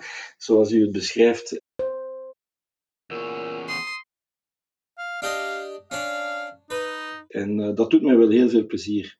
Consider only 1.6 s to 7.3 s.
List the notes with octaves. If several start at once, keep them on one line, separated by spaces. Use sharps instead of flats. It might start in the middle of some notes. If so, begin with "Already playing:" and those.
C5
E2 A#2 C#4 E6
C6 D#6
F5
D4 G4 D#5 F5
C#4 D4 F5
D#4 B4